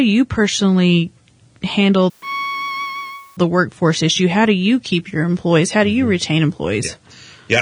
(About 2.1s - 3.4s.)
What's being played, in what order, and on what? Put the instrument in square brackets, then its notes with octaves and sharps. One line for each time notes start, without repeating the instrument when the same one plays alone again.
[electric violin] C#6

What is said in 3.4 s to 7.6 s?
the workforce issue? How do you keep your employees? How do you mm-hmm. retain employees? Yeah, yeah